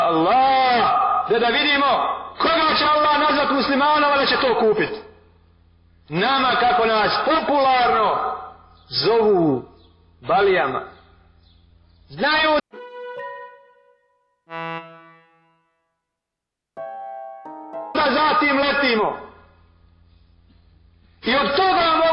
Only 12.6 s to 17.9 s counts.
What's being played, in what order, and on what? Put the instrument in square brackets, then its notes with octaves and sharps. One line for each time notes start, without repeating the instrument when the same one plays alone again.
[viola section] B4
[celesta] C#5 B5 A#6
[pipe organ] E3
[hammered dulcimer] C#5 G5 [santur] E5
[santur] D#4 [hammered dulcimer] A4
[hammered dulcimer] A#4 C5 G#5 [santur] E5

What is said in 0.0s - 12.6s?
Allah! Da da vidimo koga će Allah nazvat muslimanova da će to kupiti nama kako nas popularno zovu balijama znaju